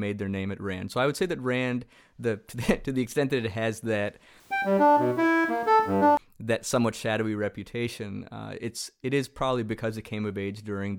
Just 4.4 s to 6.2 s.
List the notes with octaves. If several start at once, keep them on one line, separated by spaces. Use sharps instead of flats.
G5
G3
D4
B2
E4
A#3
A4
G2
D4